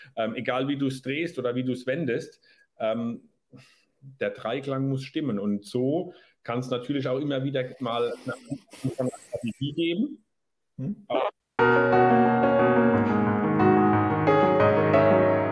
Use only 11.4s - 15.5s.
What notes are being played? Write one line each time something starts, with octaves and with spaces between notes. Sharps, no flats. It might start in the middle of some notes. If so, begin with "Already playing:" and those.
B2 A#4
C#4
B2 F#4
A#3
B2
C#4
B2
A#3
G#2
G#3
G#2
D#3
G#2 F#4
G#3
G#2
D#3
C#4 G#4
F#3
G#2 D#5
D#3
C#4 E5
F#3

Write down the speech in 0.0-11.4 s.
Ähm, egal wie du es drehst oder wie du es wendest, ähm, der Dreiklang muss stimmen. Und so kann es natürlich auch immer wieder mal eine Strategie geben. Hm?